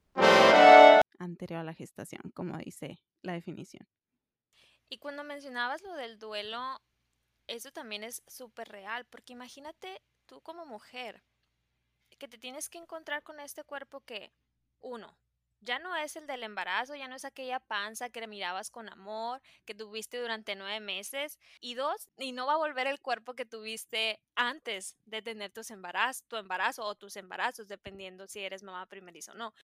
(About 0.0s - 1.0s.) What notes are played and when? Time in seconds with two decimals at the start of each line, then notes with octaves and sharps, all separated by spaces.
0.17 A2 F3 G3 A3 A#3 C4
0.52 D4 A4 D#5 E5 F#5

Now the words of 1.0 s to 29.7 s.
anterior a la gestación, como dice la definición. Y cuando mencionabas lo del duelo, eso también es súper real, porque imagínate tú como mujer, que te tienes que encontrar con este cuerpo que, uno, ya no es el del embarazo, ya no es aquella panza que mirabas con amor, que tuviste durante nueve meses. Y dos, y no va a volver el cuerpo que tuviste antes de tener tus embarazos, tu embarazo o tus embarazos, dependiendo si eres mamá primeriza o no.